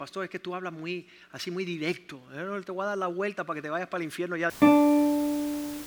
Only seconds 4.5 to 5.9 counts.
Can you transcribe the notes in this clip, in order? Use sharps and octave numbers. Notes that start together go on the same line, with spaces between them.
D4